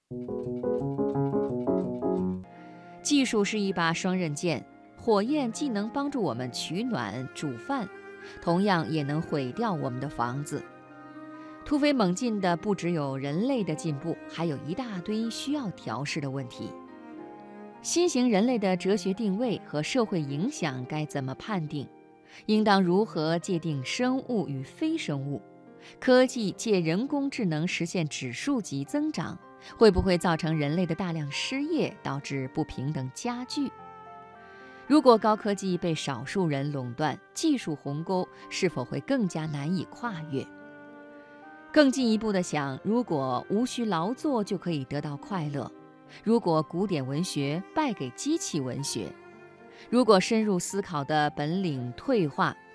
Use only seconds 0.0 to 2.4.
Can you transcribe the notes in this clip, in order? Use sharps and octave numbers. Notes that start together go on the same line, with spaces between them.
B2
G#3 B3 F#4 B4
B2
G#3 B3 F#4 B4
C#3
G#3 C#4
C#3
G#3 C#4
B2
F#3 C#4 E4 G#4
B2
F#3 C#4 E4 G#4
F#2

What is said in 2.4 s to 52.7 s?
技术是一把双刃剑，火焰既能帮助我们取暖煮饭，同样也能毁掉我们的房子。突飞猛进的不只有人类的进步，还有一大堆需要调试的问题。新型人类的哲学定位和社会影响该怎么判定？应当如何界定生物与非生物？科技借人工智能实现指数级增长，会不会造成人类的大量失业，导致不平等加剧？如果高科技被少数人垄断，技术鸿沟是否会更加难以跨越？更进一步的想，如果无需劳作就可以得到快乐，如果古典文学败给机器文学，如果深入思考的本领退化，